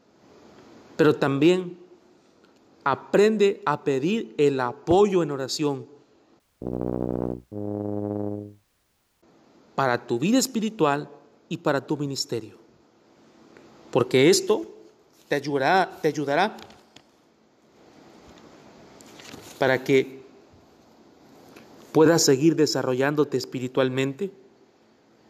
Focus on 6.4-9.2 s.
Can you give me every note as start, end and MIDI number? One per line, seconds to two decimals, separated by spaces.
6.62 7.34 35
7.52 8.54 44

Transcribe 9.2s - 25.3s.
para tu vida espiritual y para tu ministerio. Porque esto te ayudará, te ayudará para que puedas seguir desarrollándote espiritualmente,